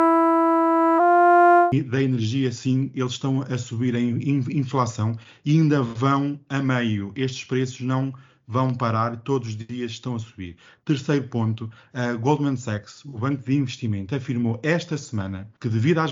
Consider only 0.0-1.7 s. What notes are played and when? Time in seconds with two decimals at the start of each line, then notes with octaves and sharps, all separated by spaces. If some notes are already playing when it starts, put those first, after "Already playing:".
Already playing: E4
0.99 F4